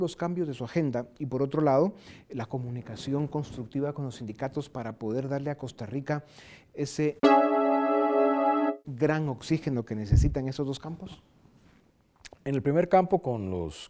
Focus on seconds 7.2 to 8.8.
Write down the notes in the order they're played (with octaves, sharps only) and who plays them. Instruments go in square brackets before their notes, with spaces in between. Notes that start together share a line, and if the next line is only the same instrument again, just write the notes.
[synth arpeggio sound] C#4 D4 G#4 E5